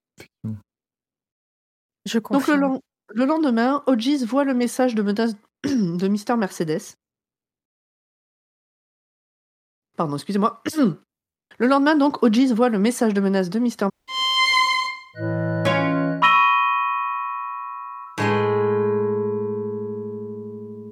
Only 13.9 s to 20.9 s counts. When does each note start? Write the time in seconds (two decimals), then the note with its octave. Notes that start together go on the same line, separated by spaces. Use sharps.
14.11 C6
15.16 A2 E3 D#5 F#6
15.65 C#4 F4
16.22 B5 C#6 E6 A#6 D#7 G7
18.18 A2 G#3 G#5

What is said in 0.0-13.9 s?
Effectivement. Je Donc le, lendemain, Hodges voit le message de menace de Mr. Mercedes. Pardon, excusez-moi. Le lendemain, donc, Hodges voit le message de menace de Mr.